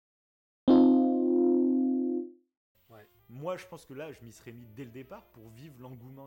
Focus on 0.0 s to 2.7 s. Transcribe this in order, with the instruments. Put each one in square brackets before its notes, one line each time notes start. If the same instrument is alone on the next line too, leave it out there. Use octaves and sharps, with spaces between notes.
[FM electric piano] C4 D#4 F4